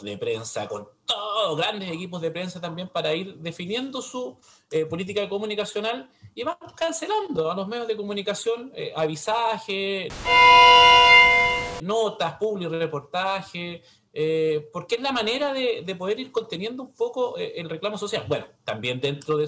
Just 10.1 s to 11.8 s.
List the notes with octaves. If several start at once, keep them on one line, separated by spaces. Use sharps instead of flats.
B4 F5